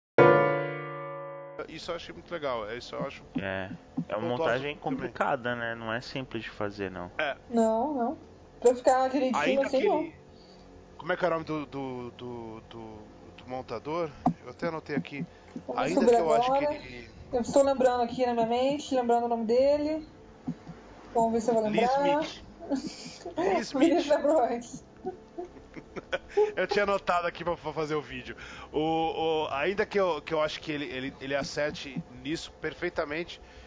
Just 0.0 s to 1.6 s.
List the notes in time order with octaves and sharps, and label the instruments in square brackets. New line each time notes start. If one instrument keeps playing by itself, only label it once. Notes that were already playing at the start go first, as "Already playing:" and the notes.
[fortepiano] D3 F4 A#4 B4 C#5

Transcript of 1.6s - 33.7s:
Isso eu achei muito legal. é Isso eu acho. É, é uma montagem também. complicada, né? Não é simples de fazer, não. É, Não, não. Pra ficar direitinho ainda assim, que não. Como é que é o nome do, do, do, do- do montador? Eu até anotei aqui. Vamos Ainda que eu acho que ele. Eu estou lembrando aqui na minha mente, lembrando o nome dele. Vamos ver se eu vou Lee lembrar. Smith. Lee Smith. Lembrou antes. Eu tinha anotado aqui pra, pra fazer o vídeo. O, o- ainda que eu, que eu acho que ele, ele, ele acerte nisso perfeitamente,